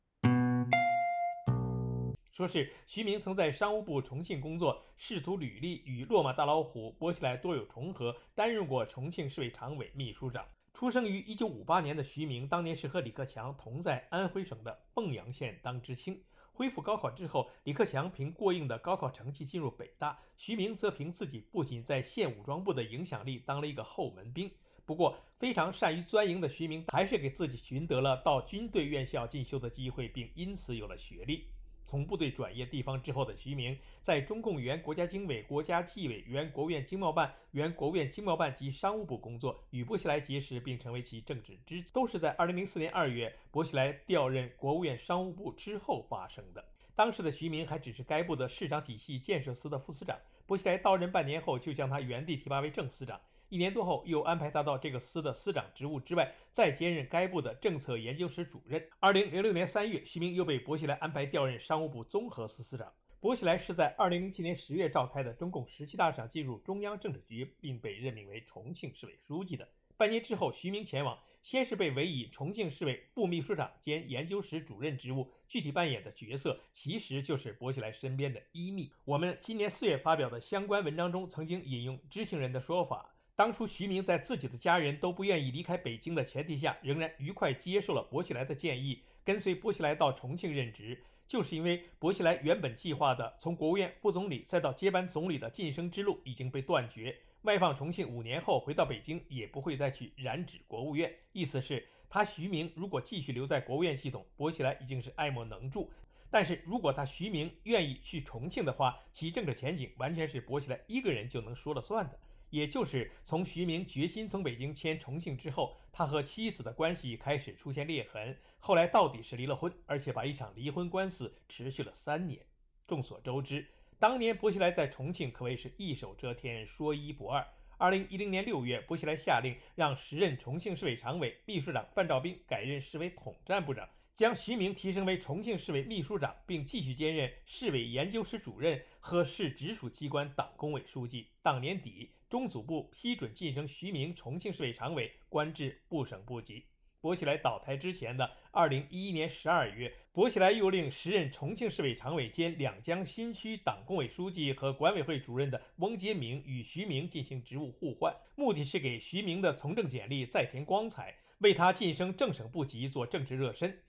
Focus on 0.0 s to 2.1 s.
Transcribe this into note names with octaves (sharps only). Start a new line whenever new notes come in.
B2
F5
B1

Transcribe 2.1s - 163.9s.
说是徐明曾在商务部重庆工作，仕途履历与落马大老虎薄熙来多有重合，担任过重庆市委常委、秘书长。出生于1958年的徐明，当年是和李克强同在安徽省的凤阳县当知青。恢复高考之后，李克强凭过硬的高考成绩进入北大，徐明则凭自己不仅在县武装部的影响力当了一个后门兵。不过，非常善于钻营的徐明，还是给自己寻得了到军队院校进修的机会，并因此有了学历。从部队转业地方之后的徐明，在中共原国家经委、国家纪委、原国务院经贸办、原国务院经贸办及商务部工作，与薄熙来结识，并成为其政治知己，都是在2004年2月薄熙来调任国务院商务部之后发生的。当时的徐明还只是该部的市场体系建设司的副司长，薄熙来到任半年后，就将他原地提拔为正司长。一年多后，又安排他到这个司的司长职务之外，再兼任该部的政策研究室主任。二零零六年三月，徐明又被薄熙来安排调任商务部综合司司长。薄熙来是在二零零七年十月召开的中共十七大上进入中央政治局，并被任命为重庆市委书记的。半年之后，徐明前往，先是被委以重庆市委副秘书长兼研究室主任职务，具体扮演的角色其实就是薄熙来身边的一秘。我们今年四月发表的相关文章中，曾经引用知情人的说法。当初徐明在自己的家人都不愿意离开北京的前提下，仍然愉快接受了薄熙来的建议，跟随薄熙来到重庆任职，就是因为薄熙来原本计划的从国务院副总理再到接班总理的晋升之路已经被断绝。外放重庆五年后回到北京，也不会再去染指国务院。意思是，他徐明如果继续留在国务院系统，薄熙来已经是爱莫能助；但是如果他徐明愿意去重庆的话，其政治前景完全是薄熙来一个人就能说了算的。也就是从徐明决心从北京迁重庆之后，他和妻子的关系开始出现裂痕，后来到底是离了婚，而且把一场离婚官司持续了三年。众所周知，当年薄熙来在重庆可谓是一手遮天，说一不二。二零一零年六月，薄熙来下令让时任重庆市委常委、秘书长范兆斌改任市委统战部长。将徐明提升为重庆市委秘书长，并继续兼任市委研究室主任和市直属机关党工委书记。当年底，中组部批准晋升徐明重庆市委常委，官至部省部级。薄熙来倒台之前的二零一一年十二月，薄熙来又令时任重庆市委常委兼两江新区党工委书记和管委会主任的翁杰明与徐明进行职务互换，目的是给徐明的从政简历再添光彩，为他晋升正省部级做政治热身。